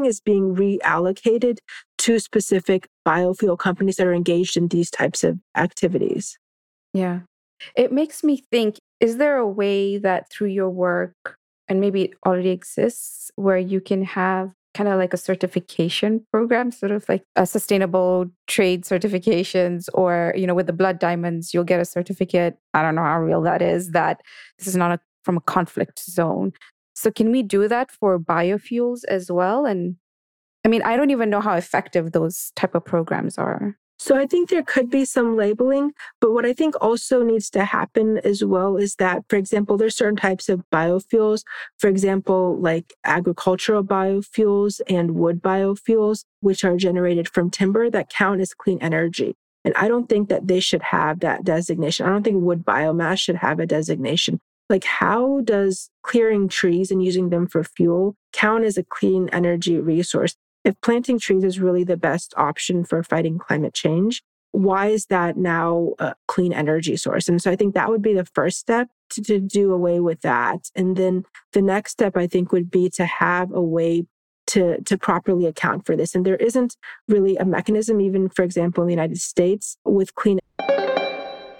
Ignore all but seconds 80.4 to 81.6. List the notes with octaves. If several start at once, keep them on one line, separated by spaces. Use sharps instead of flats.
G5
C#5
G4
C5
G5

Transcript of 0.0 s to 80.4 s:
is being reallocated to specific biofuel companies that are engaged in these types of activities. Yeah. It makes me think is there a way that through your work, and maybe it already exists, where you can have kind of like a certification program, sort of like a sustainable trade certifications, or, you know, with the blood diamonds, you'll get a certificate. I don't know how real that is, that this is not a, from a conflict zone. So, can we do that for biofuels as well? And I mean, I don't even know how effective those type of programs are. So I think there could be some labeling, but what I think also needs to happen as well is that, for example, there's certain types of biofuels, for example, like agricultural biofuels and wood biofuels, which are generated from timber that count as clean energy. And I don't think that they should have that designation. I don't think wood biomass should have a designation. like how does clearing trees and using them for fuel count as a clean energy resource? If planting trees is really the best option for fighting climate change, why is that now a clean energy source? And so I think that would be the first step to, to do away with that. And then the next step, I think, would be to have a way to, to properly account for this. And there isn't really a mechanism, even for example, in the United States with clean